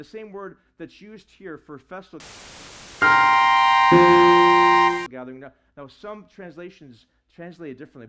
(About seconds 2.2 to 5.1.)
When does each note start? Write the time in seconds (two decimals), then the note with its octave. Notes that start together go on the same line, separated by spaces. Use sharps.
3.02 G5 A#5 C6 F6
3.91 F3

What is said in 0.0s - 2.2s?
The same word that's used here for festal